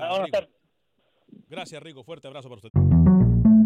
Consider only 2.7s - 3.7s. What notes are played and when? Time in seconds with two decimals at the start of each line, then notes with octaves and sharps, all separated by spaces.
2.76 F#1
2.91 E2
3.06 F#3
3.20 A#1
3.45 A3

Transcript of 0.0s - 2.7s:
Rigo. Gracias, Rigo. Fuerte abrazo para usted.